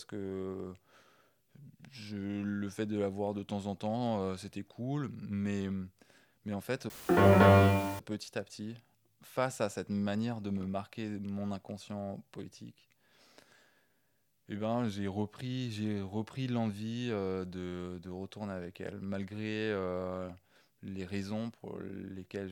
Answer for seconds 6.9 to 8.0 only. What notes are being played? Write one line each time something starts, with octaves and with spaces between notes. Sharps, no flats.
F3
G2
G3
F#3
G2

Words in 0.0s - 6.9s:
que le fait de la voir de temps en temps, euh, c'était cool. Mais, mais en fait,